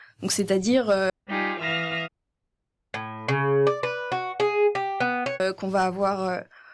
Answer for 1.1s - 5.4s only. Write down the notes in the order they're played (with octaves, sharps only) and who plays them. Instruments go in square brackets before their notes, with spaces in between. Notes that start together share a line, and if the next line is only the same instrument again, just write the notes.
[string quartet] G3 D#4 F4 G4 G#4
E3 E5 F5 D#6 F6 A#6
[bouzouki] A2
C#3
D5
B4
F#4
G#4
G4
B3
C#5